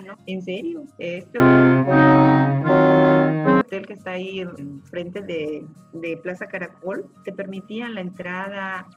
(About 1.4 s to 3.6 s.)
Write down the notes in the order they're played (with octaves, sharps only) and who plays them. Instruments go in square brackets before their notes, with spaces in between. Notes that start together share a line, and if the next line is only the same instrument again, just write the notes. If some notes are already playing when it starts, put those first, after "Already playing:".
Already playing: [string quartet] C3 [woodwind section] G#3 C4 F4
[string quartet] C#3 [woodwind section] F#3 C4 D#4
[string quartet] D#3 [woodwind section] F#3 C4 F4
[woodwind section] C#3 F#3 C4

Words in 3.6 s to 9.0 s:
hotel que está ahí en frente de, de Plaza Caracol, te permitían la entrada